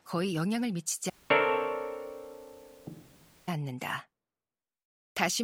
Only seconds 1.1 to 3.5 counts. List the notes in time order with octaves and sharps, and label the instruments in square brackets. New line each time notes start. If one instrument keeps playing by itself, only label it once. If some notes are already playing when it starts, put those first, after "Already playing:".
[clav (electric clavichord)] C4 D4 A4 A#4 C#5 E5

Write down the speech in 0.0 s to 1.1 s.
거의 영향을 미치지